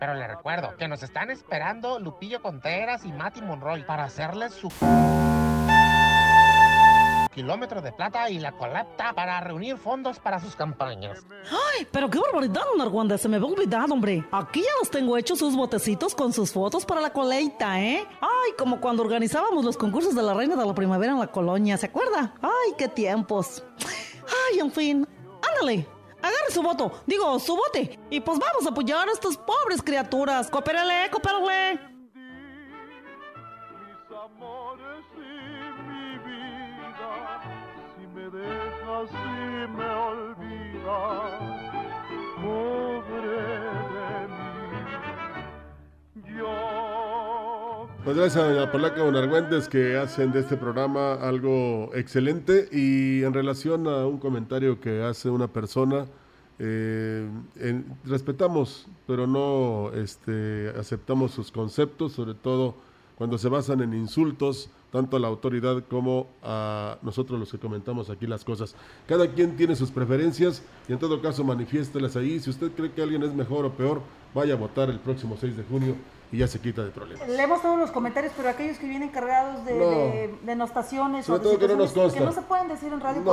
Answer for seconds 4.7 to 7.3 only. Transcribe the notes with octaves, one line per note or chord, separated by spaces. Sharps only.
D#2
A5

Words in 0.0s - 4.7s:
Pero le recuerdo que nos están esperando Lupillo Contreras y Mati Monroy para hacerles su